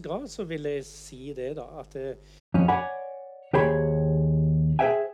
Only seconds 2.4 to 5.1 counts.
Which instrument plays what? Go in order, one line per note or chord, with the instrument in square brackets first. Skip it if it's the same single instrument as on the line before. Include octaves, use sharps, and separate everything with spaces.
[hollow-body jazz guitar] F2 C#4
C#5 D5 F#5 G#5 B5
D#2 G4 G#4 C5 C#5 B5
G#4 B4 C5 E5 G5 G#5